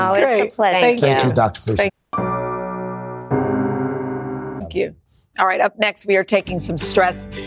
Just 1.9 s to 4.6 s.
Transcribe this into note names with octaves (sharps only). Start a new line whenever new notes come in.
B1 D6
C#2 G#2 C3